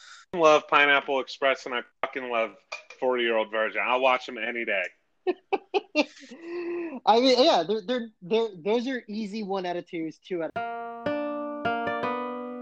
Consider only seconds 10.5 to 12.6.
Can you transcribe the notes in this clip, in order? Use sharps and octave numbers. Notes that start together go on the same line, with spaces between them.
A#3
D4
A#3
D5
B3